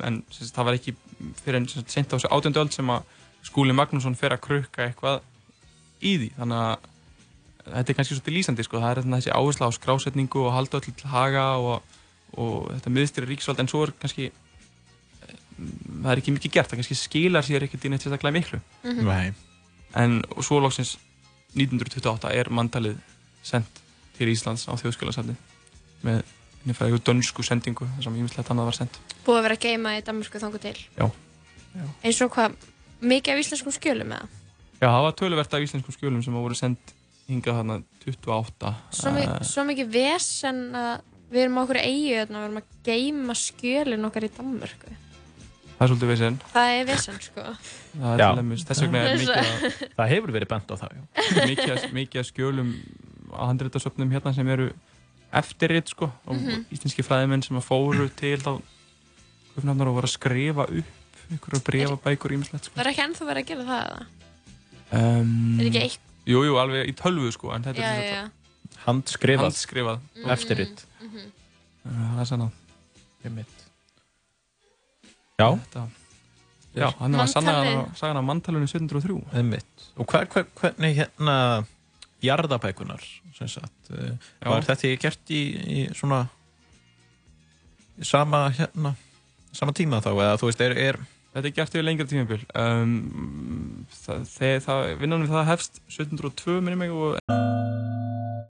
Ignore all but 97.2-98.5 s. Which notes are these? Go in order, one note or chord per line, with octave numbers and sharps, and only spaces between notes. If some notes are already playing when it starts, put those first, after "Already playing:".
A2 B3 D5 F5